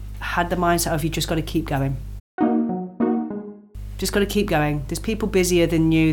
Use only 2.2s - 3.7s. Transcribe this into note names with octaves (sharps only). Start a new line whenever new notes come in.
A#3 D#4 F#4
F#3
A#3 D#4 F#4
G#3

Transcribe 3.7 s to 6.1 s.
just got to keep going. There's people busier than you.